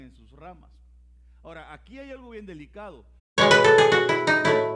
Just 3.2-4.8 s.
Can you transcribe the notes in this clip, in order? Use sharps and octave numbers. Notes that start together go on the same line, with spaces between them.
B2 G#3 C#5
B4
A4
G#4
F#4
E4
D#4
A2 F#3 A3 E4